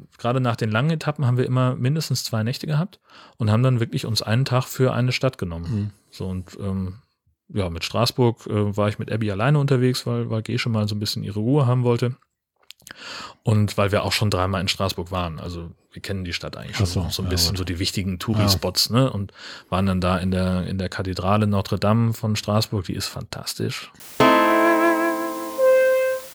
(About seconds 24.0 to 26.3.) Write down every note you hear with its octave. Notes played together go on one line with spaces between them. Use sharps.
A3 C4 D#4 E4
C5